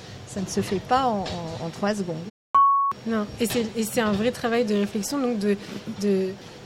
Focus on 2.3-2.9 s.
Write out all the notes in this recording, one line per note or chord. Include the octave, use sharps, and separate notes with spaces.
C#6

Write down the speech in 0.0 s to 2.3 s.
ça ne se fait pas en, trois secondes.